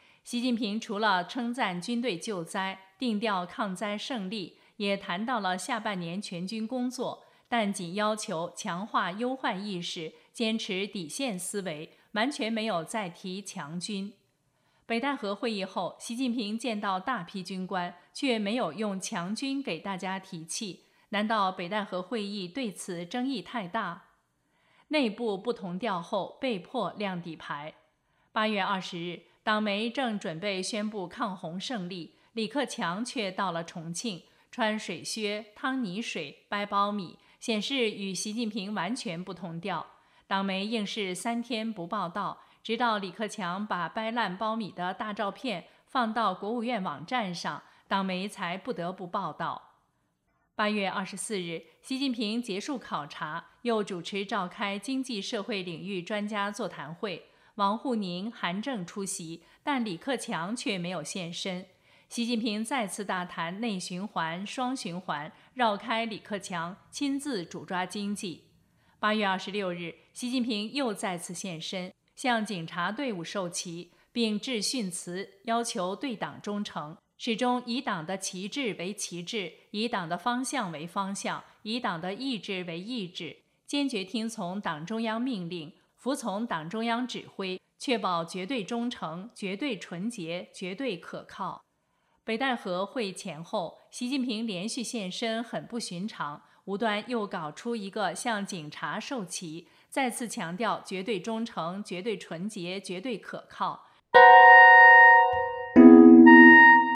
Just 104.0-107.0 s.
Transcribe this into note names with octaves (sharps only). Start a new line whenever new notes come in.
B4 C5 F#5 A#5
B3 C4 E4 G#4
A#5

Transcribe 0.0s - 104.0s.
习近平除了称赞军队救灾、定调抗灾胜利，也谈到了下半年全军工作，但仅要求强化忧患意识，坚持底线思维，完全没有再提强军。北戴河会议后，习近平见到大批军官，却没有用强军给大家提气。难道北戴河会议对此争议太大？内部不同调后，被迫亮底牌。八月二十日。党媒正准备宣布抗洪胜利，李克强却到了重庆，穿水靴、趟泥水、掰苞米，显示与习近平完全不同调。党媒硬是三天不报道，直到李克强把掰烂苞米的大照片放到国务院网站上，党媒才不得不报道。八月二十四日，习近平结束考察，又主持召开经济社会领域专家座谈会。王沪宁、韩正出席，但李克强却没有现身。习近平再次大谈内循环、双循环，绕开李克强，亲自主抓经济。八月二十六日，习近平又再次现身，向警察队伍授旗，并致训词，要求对党忠诚。始终以党的旗帜为旗帜，以党的方向为方向，以党的意志为意志，坚决听从党中央命令，服从党中央指挥，确保绝对忠诚、绝对纯洁、绝对可靠。北戴河会前后，习近平连续现身，很不寻常。无端又搞出一个向警察授旗，再次强调绝对忠诚、绝对纯洁、绝对可靠。